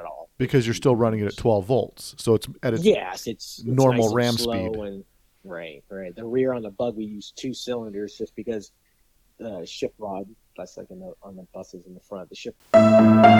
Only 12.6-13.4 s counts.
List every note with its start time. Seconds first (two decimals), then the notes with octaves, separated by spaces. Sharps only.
12.74 A2 E5
12.99 A2 E5
13.24 A2 F5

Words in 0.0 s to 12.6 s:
all. because you're still running it at 12 volts, so it's at its yes, it's, it's normal nice and ram speed. And, right, right. The rear on the bug we use two cylinders just because the shift rod that's like in the, on the buses in the front. The shift